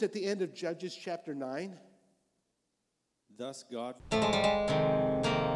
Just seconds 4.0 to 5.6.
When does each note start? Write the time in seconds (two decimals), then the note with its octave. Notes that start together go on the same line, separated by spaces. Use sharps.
4.11 A2 F3 A3
4.22 G#3
4.33 G3
4.44 G#3
4.68 F2 C3 D#3
5.23 F2 C3 D#3 A#3